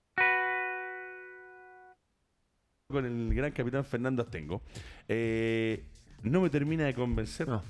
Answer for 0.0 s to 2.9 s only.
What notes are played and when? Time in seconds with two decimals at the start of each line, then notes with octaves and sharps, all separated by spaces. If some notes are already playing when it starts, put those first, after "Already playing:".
0.18 F#4 B4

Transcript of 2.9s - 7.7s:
con el gran capitán Fernando Astengo, no me termina de convencer, no.